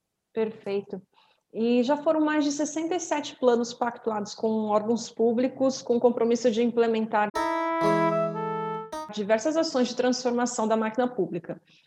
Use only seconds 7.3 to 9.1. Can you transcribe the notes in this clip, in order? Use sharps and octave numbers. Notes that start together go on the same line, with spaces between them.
D#4 E4 A4 A#5
E3 G#3 C#5
E5
A4
D#4